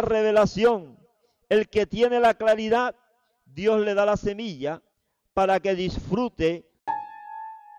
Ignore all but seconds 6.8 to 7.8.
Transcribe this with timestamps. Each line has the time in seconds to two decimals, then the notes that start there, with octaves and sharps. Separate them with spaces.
6.88 G#5 A5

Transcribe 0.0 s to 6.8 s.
revelación, el que tiene la claridad, Dios le da la semilla para que disfrute